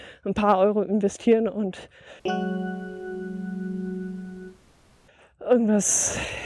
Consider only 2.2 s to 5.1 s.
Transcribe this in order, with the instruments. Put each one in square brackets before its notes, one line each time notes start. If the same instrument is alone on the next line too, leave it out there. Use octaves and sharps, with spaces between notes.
[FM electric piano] F#3 G#3 F#4 F#6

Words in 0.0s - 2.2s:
ein paar Euro investieren und